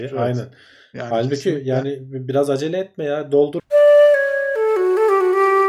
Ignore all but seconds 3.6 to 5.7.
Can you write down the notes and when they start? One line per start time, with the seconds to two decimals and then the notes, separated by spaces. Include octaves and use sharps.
3.71 D5
4.14 C#5
4.56 A4
4.76 F#4
4.97 A4
5.09 G4
5.21 F#4
5.33 G4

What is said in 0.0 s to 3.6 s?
diye. evet. Aynen. Yani Halbuki kesinlikle. yani biraz acele etme ya. Doldur